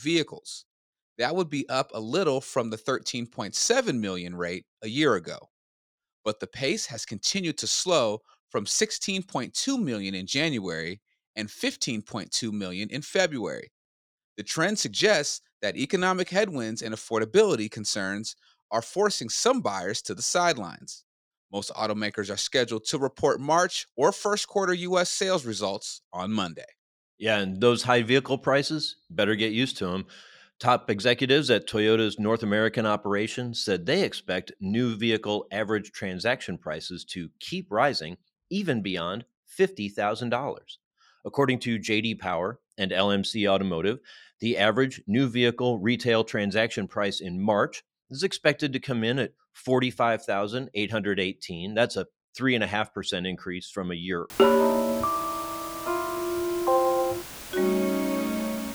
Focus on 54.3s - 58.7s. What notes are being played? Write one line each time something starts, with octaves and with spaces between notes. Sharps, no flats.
A#3 D4 G4 C#5 B5
D#4 E4
D6
E4 F4
C5 G5 C6
G3 A3 C#4 D#4 F#4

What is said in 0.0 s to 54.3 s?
vehicles. That would be up a little from the 13.7 million rate a year ago. But the pace has continued to slow from 16.2 million in January and 15.2 million in February. The trend suggests that economic headwinds and affordability concerns are forcing some buyers to the sidelines. Most automakers are scheduled to report March or first quarter US sales results on Monday. Yeah, and those high vehicle prices, better get used to them. Top executives at Toyota's North American operation said they expect new vehicle average transaction prices to keep rising even beyond $50,000. According to JD Power and LMC Automotive, the average new vehicle retail transaction price in March is expected to come in at 45,818. That's a 3.5% increase from a year